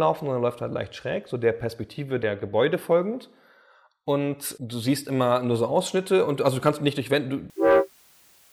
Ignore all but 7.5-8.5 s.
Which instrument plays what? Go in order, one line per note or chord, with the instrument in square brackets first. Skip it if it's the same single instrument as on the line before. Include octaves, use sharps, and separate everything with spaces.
[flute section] E4 G4 A#4 C#5